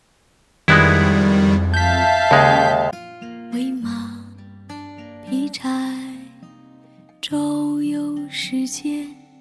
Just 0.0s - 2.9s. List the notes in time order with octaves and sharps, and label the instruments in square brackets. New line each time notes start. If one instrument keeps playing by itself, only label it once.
[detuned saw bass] F2 [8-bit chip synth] D#3 G3 [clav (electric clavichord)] G#3 B3 E4
[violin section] E5 F5 A5 [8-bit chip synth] G6 B6
[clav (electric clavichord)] D#2 G#3 [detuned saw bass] C#3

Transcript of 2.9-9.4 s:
喂马，劈柴，周游世界。